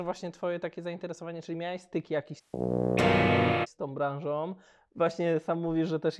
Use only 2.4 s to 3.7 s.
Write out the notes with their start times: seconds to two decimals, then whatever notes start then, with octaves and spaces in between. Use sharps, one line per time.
2.54 B1
2.99 G2 D#3 B3 F4
3.30 B2